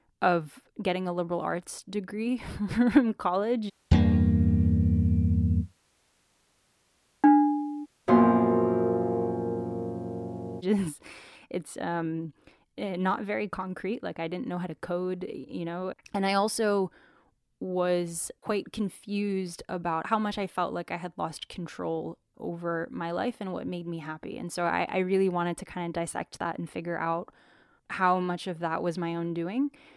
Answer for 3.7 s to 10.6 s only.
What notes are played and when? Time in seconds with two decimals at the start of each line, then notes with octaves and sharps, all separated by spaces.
3.91 E2 G2 A#3
7.24 D4
8.08 F#2 A#2 F3 B3 C6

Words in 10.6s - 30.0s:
is it's um Eh, not very concrete like i didn't know how to code you know and i also was quite confused about how much I felt like I had lost control over my life and what made me happy. And so I, I really wanted to kind of dissect that and figure out how much of that was my own doing